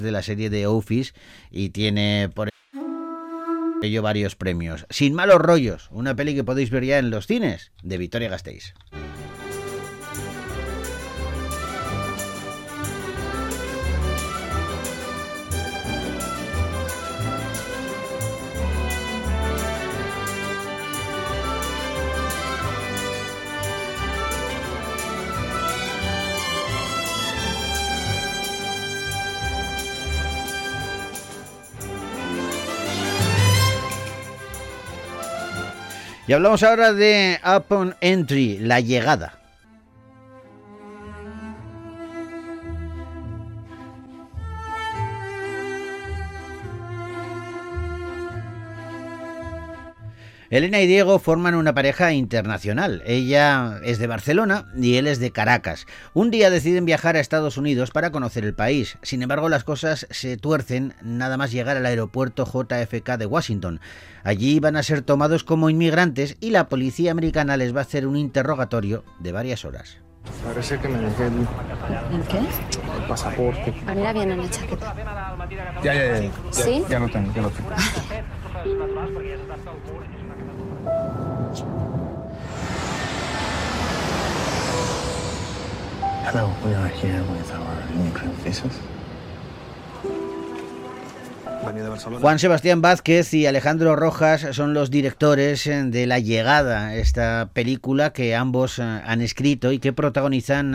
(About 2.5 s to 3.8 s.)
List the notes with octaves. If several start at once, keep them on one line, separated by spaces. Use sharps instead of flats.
C#4
E4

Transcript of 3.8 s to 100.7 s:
ello varios premios. Sin malos rollos, una peli que podéis ver ya en los cines de Victoria Gasteiz. Y hablamos ahora de Upon Entry, la llegada. Elena y Diego forman una pareja internacional. Ella es de Barcelona y él es de Caracas. Un día deciden viajar a Estados Unidos para conocer el país. Sin embargo, las cosas se tuercen nada más llegar al aeropuerto JFK de Washington. Allí van a ser tomados como inmigrantes y la policía americana les va a hacer un interrogatorio de varias horas. Parece que me dejé el, ¿En qué? el pasaporte. Ah, mira bien en la chaqueta. Ya, ya, ya. ya, ¿Sí? Ya lo tengo, ya lo tengo. Hello, we are here with our immigrant visas. Venía de Barcelona. Juan Sebastián Vázquez y Alejandro Rojas son los directores eh, de La Llegada, esta película que ambos eh, han escrito y que protagonizan